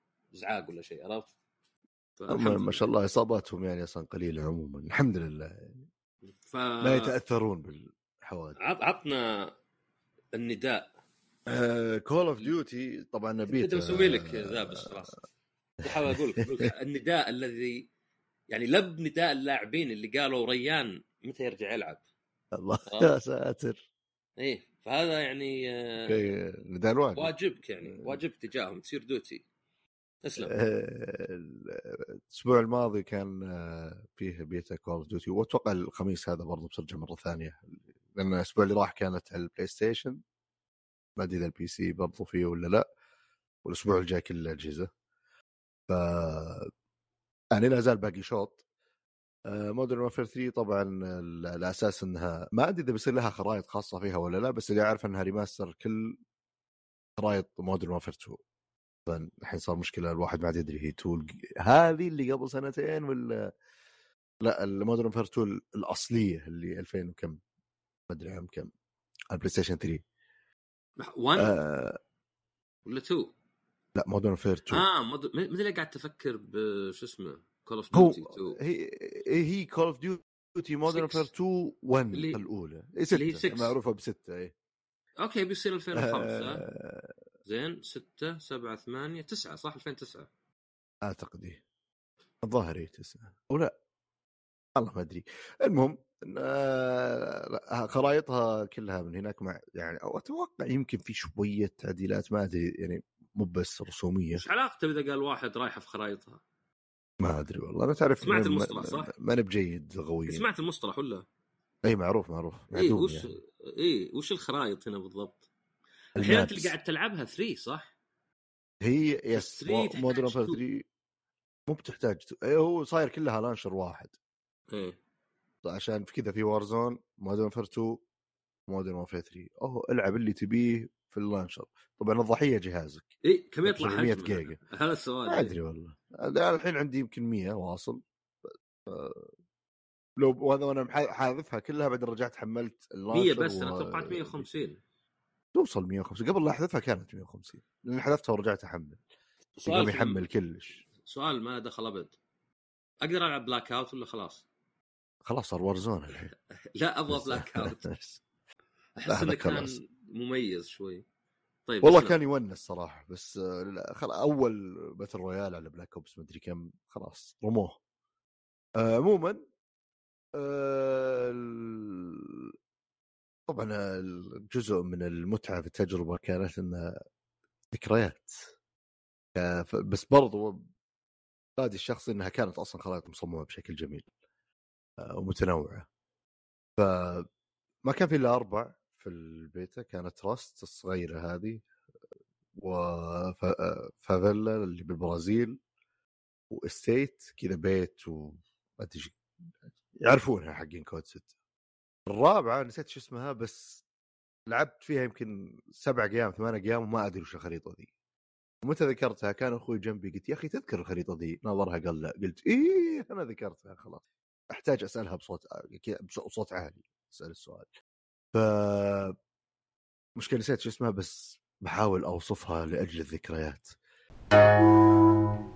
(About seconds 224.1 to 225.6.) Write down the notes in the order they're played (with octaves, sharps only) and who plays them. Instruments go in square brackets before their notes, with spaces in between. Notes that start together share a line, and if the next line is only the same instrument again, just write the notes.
[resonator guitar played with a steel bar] G#2 F#4
[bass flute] E4